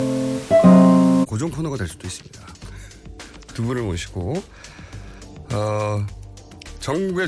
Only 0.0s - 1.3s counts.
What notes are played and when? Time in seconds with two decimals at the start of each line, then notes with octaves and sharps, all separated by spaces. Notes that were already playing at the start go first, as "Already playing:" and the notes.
Already playing: C3 A3 D#5
0.51 E5
0.63 C3 F#3 C4 D#5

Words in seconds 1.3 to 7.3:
고정 코너가 될 수도 있습니다. 두 분을 모시고, 어, 정부의